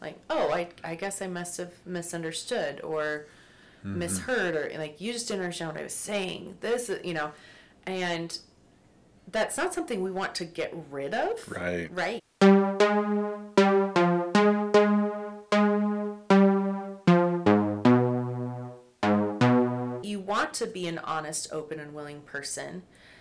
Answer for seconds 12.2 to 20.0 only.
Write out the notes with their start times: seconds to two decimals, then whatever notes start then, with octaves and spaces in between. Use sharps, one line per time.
12.41 G3
12.80 G#3
13.57 G3
13.96 F3
14.35 G#3
14.74 G#3
15.52 G#3
16.30 G3
17.07 F3
17.46 G#2
17.85 B2
19.03 G#2
19.41 B2